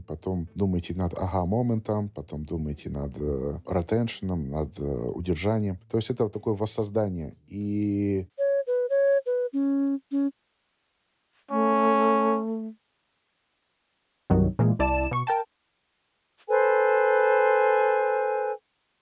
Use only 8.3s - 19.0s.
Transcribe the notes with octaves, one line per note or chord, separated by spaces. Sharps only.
C#5
B4
C#5
B4
C#4
C#4
A3 C#4
C2 G2 D#3 F#3
A#2 E3 G#3 A#3
C2 E4 D5 A5 E7
B2 C#6
A#4 G5 A5
A4 B4 C5 G#5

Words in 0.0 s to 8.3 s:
потом думаете над ага-моментом, потом думаете над ретеншеном, над э, удержанием. То есть это такое воссоздание. И